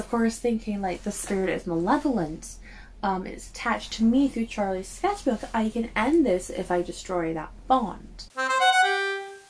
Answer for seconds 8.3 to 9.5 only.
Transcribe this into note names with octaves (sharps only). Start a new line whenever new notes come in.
C4
C5
F#5
F#5
G4